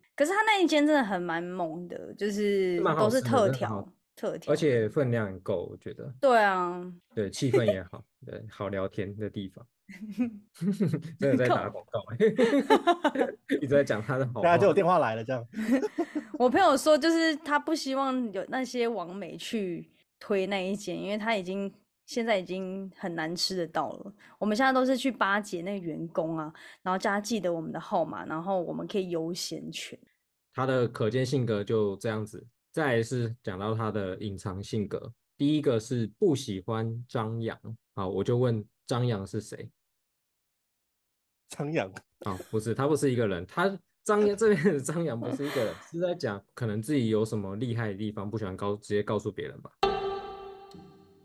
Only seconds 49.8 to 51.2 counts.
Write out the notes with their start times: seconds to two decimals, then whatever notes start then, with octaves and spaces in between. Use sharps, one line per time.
49.83 G4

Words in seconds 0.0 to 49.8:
可是他那一间真的很蛮猛的，就是都是特调，特调，而且分量很够，我觉得。对啊，对，气氛也好，对，好聊天的地方。真的在打广告，一直在讲他的好。大家，就有电话来了，这样。我朋友说，就是他不希望有那些网美去推那一间，因为他已经现在已经很难吃得到了。我们现在都是去巴结那个员工啊，然后叫他记得我们的号码，然后我们可以优先权。他的可见性格就这样子。再是讲到他的隐藏性格，第一个是不喜欢张扬。好，我就问张扬是谁？张扬啊，不是，他不是一个人。他张扬这边的张扬不是一个人， 是在讲可能自己有什么厉害的地方，不喜欢告直接告诉别人吧。